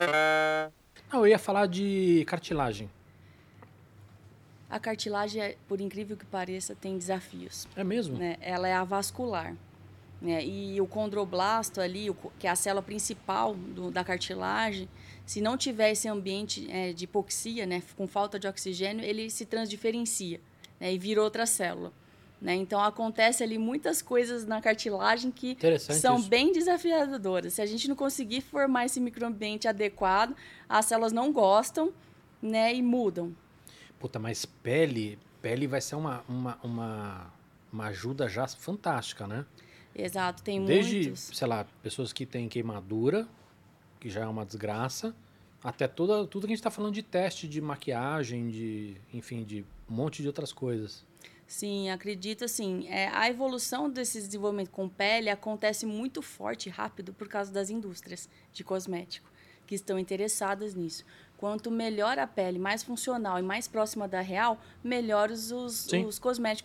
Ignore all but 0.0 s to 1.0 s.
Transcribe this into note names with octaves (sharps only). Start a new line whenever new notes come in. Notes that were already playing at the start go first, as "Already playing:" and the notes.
F3
D3
D#3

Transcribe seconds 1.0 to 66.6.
Não, eu ia falar de cartilagem. A cartilagem, é, por incrível que pareça, tem desafios. É mesmo? né? Ela é avascular. Né? E o condroblasto ali, que é a célula principal do- da cartilagem, se não tiver esse ambiente é, de hipoxia, né, com falta de oxigênio, ele se transdiferencia né, e vira outra célula. Né? Então acontece ali muitas coisas na cartilagem que são isso. bem desafiadoras. Se a gente não conseguir formar esse microambiente adequado, as células não gostam né, e mudam. Puta, mas pele, pele vai ser uma, uma, uma, uma ajuda já fantástica, né? Exato, tem Desde, muitos. sei lá, pessoas que têm queimadura, que já é uma desgraça, até toda, tudo que a gente está falando de teste de maquiagem, de, enfim, de um monte de outras coisas. Sim, acredito assim. É, a evolução desse desenvolvimento com pele acontece muito forte e rápido por causa das indústrias de cosmético que estão interessadas nisso. Quanto melhor a pele, mais funcional e mais próxima da real, melhores os, os cosméticos